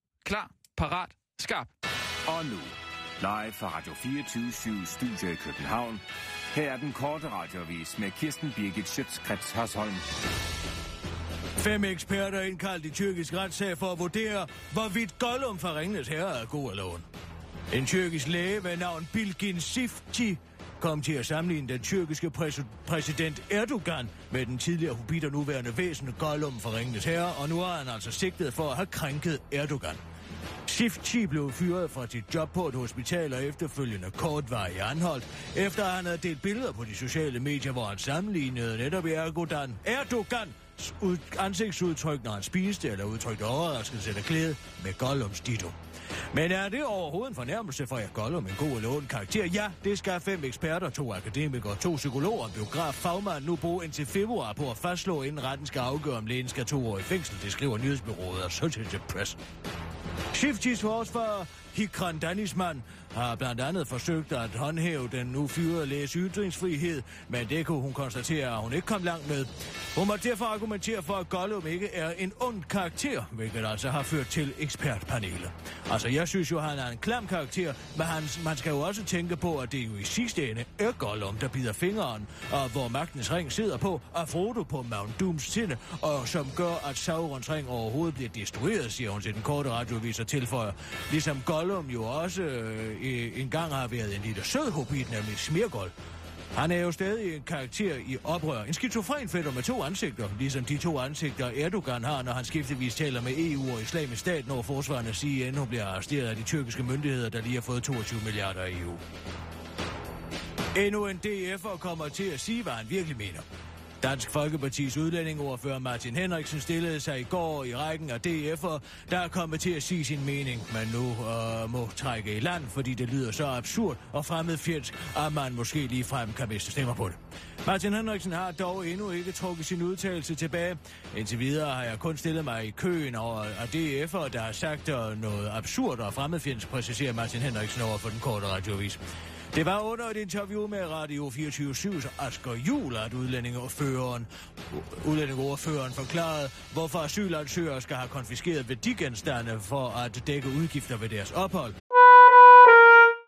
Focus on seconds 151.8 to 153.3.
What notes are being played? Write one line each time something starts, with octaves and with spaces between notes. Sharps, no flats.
B4
B4
A#4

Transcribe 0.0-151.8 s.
klar, parat, skarp. Og nu, live fra Radio 24 Studio i København. Her er den korte radiovis med Kirsten Birgit Schøtzgrads Hasholm. Fem eksperter er indkaldt i tyrkisk retssag for at vurdere, hvorvidt Gollum fra Ringnes Herre er god eller ond. En tyrkisk læge ved navn Bilgin Sifti kom til at sammenligne den tyrkiske præs- præsident Erdogan med den tidligere hobbit og nuværende væsen Gollum fra Ringenes Herre, og nu er han altså sigtet for at have krænket Erdogan. Sifti blev fyret fra sit job på et hospital og efterfølgende kortvarig anholdt, efter han havde delt billeder på de sociale medier, hvor han sammenlignede netop Erdogan, Erdogan ansigtsudtryk, når han spiste eller udtrykte overraskelse eller glæde med Gollums ditto. Men er det overhovedet en fornærmelse for jer Gollum en god eller ond karakter? Ja, det skal fem eksperter, to akademikere, to psykologer og en biograf fagmand nu bruge indtil februar på at fastslå, inden retten skal afgøre, om lægen skal to år i fængsel, det skriver nyhedsbyrået Associated Press. Shiftis forsvar Hikran Danisman har blandt andet forsøgt at håndhæve den nu fyrede læges ytringsfrihed, men det kunne hun konstatere, at hun ikke kom langt med. Hun må derfor argumentere for, at Gollum ikke er en ond karakter, hvilket altså har ført til ekspertpanelet. Altså, jeg synes jo, han er en klam karakter, men han, man skal jo også tænke på, at det jo i sidste ende er Gollum, der bider fingeren, og hvor magtens ring sidder på, og Frodo på Mount Dooms tinde, og som gør, at Saurons ring overhovedet bliver destrueret, siger hun til den korte radiovis og tilføjer. Ligesom Gollum jo også øh, engang har været en lille sød hobbit, nemlig Smirgol. Han er jo stadig en karakter i oprør. En skizofren fætter med to ansigter, ligesom de to ansigter Erdogan har, når han skiftevis taler med EU og islamisk stat, når forsvarerne siger, at hun bliver arresteret af de tyrkiske myndigheder, der lige har fået 22 milliarder i EU. Endnu en DF'er kommer til at sige, hvad han virkelig mener. Dansk Folkepartis udlændingeordfører Martin Henriksen stillede sig i går i rækken af DF'er, der er kommet til at sige sin mening, men nu øh, må trække i land, fordi det lyder så absurd og fremmedfjendsk, at man måske lige frem kan miste stemmer på det. Martin Henriksen har dog endnu ikke trukket sin udtalelse tilbage. Indtil videre har jeg kun stillet mig i køen over af DF'er, der har sagt øh, noget absurd og fremmedfjendsk, præciserer Martin Henriksen over for den korte radiovis. Det var under et interview med Radio 24-7's Asger Juhl, at udlændingeordføreren, udlændingeordføreren forklarede, hvorfor asylansøgere skal have konfiskeret værdigenstande for at dække udgifter ved deres ophold.